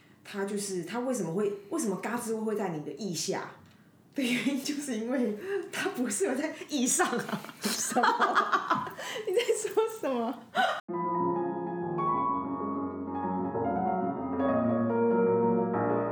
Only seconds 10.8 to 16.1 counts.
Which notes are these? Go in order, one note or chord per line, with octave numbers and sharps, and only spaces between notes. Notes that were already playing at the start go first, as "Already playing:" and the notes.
F3
B5
F3
A#5
C#3
F3 G#5
F3
F3 G#5
D#2
G#3 C#6
B5
C#3 C#6
F#2
F#2
G#3
F#2
F#2
F#2
G#5
F#3 A#5
C#3
G#5
F1
F5
F#3
F#5
F#3 F5
C#3
F2
F2
C#5
A#2 D#5
A#2
C#5
A#2
A#4
A#3
F#3 A#4
A#2
F#3
A#3
A#1
G#3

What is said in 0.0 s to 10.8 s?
它就是它为什么会为什么嘎吱窝会在你的腋下？的原因就是因为它不适合在腋上啊。你在说什么